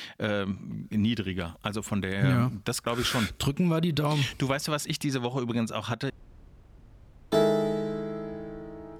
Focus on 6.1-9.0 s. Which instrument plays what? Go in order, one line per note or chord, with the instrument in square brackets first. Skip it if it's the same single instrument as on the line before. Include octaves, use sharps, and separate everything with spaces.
[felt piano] D#3 G#3 E4 [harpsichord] A4 E5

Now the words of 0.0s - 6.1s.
äh, niedriger. Also von der, ja. das glaube ich schon. Drücken wir die Daumen. Du weißt, was ich diese Woche übrigens auch hatte?